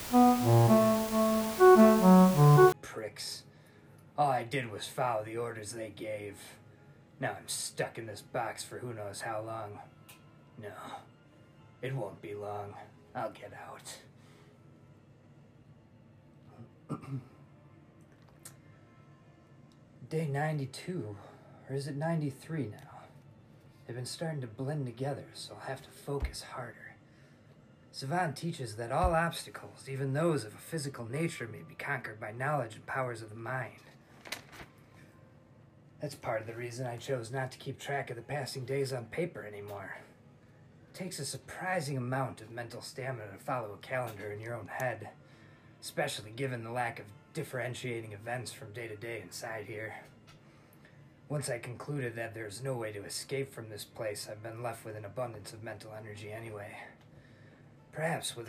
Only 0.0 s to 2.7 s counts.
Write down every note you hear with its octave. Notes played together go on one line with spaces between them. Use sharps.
B3
A#2
A3
A3
F#4
A3
F#3
D3
F#4